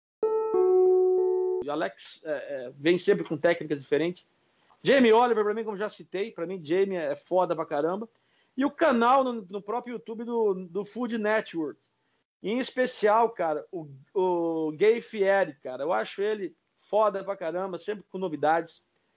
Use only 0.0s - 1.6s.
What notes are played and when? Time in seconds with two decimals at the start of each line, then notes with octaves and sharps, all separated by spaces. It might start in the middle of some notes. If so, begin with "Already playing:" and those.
0.23 A4
0.54 F#4
0.86 F#4
1.18 A4